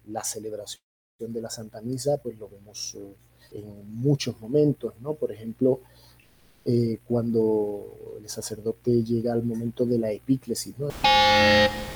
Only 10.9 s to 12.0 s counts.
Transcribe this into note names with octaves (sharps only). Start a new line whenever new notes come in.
C5 G#5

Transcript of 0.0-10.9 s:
la celebración de la Santa Misa, pues lo vemos eh, en muchos momentos, ¿no? Por ejemplo, eh, cuando el sacerdote llega al momento de la epíclesis, ¿no?